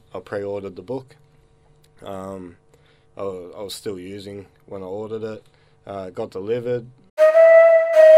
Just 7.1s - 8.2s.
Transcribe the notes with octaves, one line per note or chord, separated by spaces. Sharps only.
D#5
E5
D#5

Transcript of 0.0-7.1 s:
I pre-ordered the book. Um, I, I was still using when I ordered it. Uh, it got delivered.